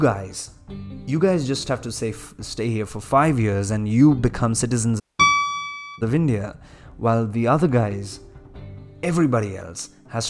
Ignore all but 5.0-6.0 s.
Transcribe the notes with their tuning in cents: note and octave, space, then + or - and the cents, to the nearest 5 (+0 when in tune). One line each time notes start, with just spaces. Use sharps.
D6 -40